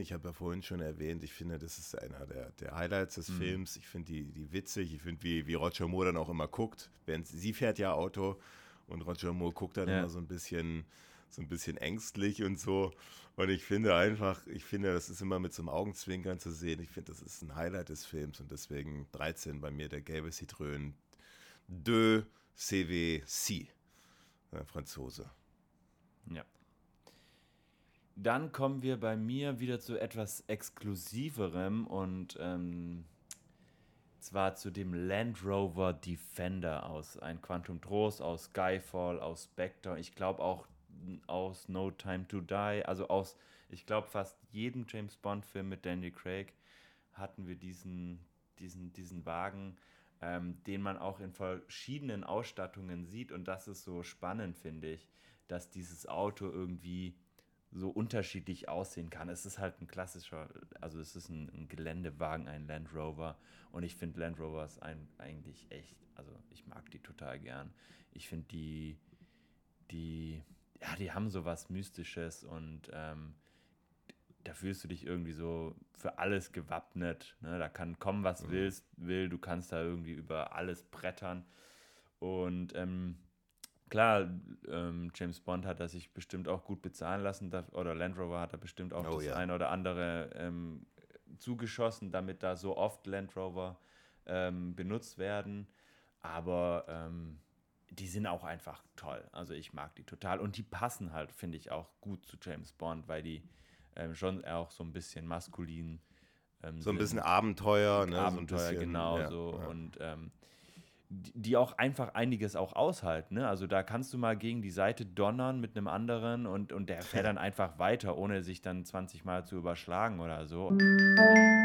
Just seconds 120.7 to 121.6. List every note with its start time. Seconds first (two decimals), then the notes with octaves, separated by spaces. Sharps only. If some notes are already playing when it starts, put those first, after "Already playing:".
Already playing: G3
120.80 A6
120.99 A6
121.17 A3 A6
121.36 C7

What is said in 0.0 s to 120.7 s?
Ich habe ja vorhin schon erwähnt, ich finde, das ist einer der, der Highlights des mhm. Films. Ich finde die, die witzig. Ich finde, wie, wie Roger Moore dann auch immer guckt. Während sie fährt ja Auto und Roger Moore guckt dann ja. immer so ein bisschen so ein bisschen ängstlich und so. Und ich finde einfach, ich finde, das ist immer mit so einem Augenzwinkern zu sehen. Ich finde, das ist ein Highlight des Films und deswegen 13 bei mir der gelbe Citroën de CVC, äh, Franzose. Ja. Dann kommen wir bei mir wieder zu etwas Exklusiverem und ähm, zwar zu dem Land Rover Defender aus ein Quantum Trost, aus Skyfall, aus Spectre. Ich glaube auch aus No Time to Die, also aus, ich glaube, fast jedem James Bond-Film mit Daniel Craig hatten wir diesen, diesen, diesen Wagen, ähm, den man auch in verschiedenen Ausstattungen sieht. Und das ist so spannend, finde ich, dass dieses Auto irgendwie so unterschiedlich aussehen kann. Es ist halt ein klassischer, also es ist ein, ein Geländewagen, ein Land Rover. Und ich finde Land Rovers ein, eigentlich echt, also ich mag die total gern. Ich finde die, die ja, die haben so was Mystisches und ähm, da fühlst du dich irgendwie so für alles gewappnet. Ne? Da kann kommen, was mhm. willst, will, du kannst da irgendwie über alles brettern. Und ähm, klar, ähm, James Bond hat er sich bestimmt auch gut bezahlen lassen, oder Land Rover hat er bestimmt auch oh, das ja. eine oder andere ähm, zugeschossen, damit da so oft Land Rover ähm, benutzt werden. Aber ähm, die sind auch einfach toll. Also ich mag die total. Und die passen halt, finde ich, auch gut zu James Bond, weil die ähm, schon auch so ein bisschen maskulin ähm, So ein bisschen Abenteuer, ne? Abenteuer, so bisschen, genau ja, so. Ja. Und ähm, die auch einfach einiges auch aushalten. Ne? Also da kannst du mal gegen die Seite donnern mit einem anderen und, und der fährt dann einfach weiter, ohne sich dann 20 Mal zu überschlagen oder so.